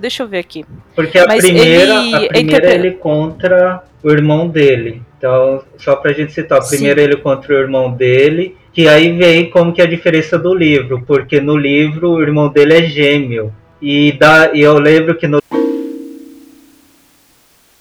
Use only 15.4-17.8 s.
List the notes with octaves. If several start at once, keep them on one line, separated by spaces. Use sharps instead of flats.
B3 C#4 D#4 E4 A#4 C5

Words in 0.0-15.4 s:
deixa eu ver aqui. Porque a Mas primeira, ele, a primeira ele contra o irmão dele. Então, só pra gente citar, primeiro Sim. ele contra o irmão dele, Que aí vem como que é a diferença do livro, porque no livro o irmão dele é gêmeo. E, dá, e eu lembro que no